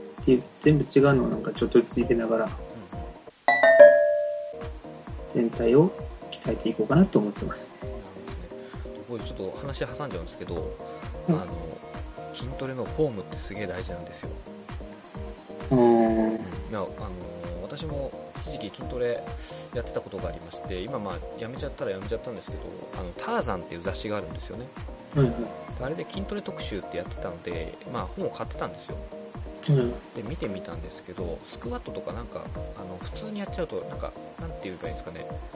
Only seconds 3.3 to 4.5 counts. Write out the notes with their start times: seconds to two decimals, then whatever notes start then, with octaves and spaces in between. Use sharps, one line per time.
3.48 F5
3.63 E5
3.79 D5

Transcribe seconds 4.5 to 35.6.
全体を鍛えていこうかなと思ってます。これちょっと話挟んじゃうんですけど、うん。あの筋トレのフォームってすげえ大事なんですよ、うー。ん。いやあの私も一時期筋トレやってたことがありまして今まあやめちゃったらやめちゃったんですけどあのターザンっていう雑誌があるんですよね。はいはい。あれで筋トレ特集ってやってたので、まあ、本を買ってたんですようん。で見てみたんですけどスクワットとかなんかあの普通にやっちゃうとなんかなんて言えばいいんですかね